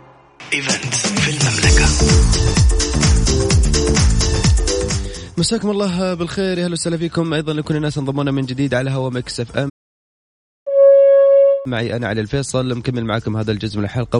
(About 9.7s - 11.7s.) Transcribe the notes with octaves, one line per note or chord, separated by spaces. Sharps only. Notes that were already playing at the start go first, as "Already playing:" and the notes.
C#5